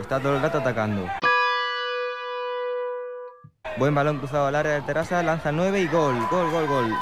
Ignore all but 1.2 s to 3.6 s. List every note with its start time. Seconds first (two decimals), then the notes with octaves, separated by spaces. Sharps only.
1.24 B4 D6 G#6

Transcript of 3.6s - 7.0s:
Buen balón cruzado al área del Terrassa, lanza el 9 y gol, gol, gol, gol.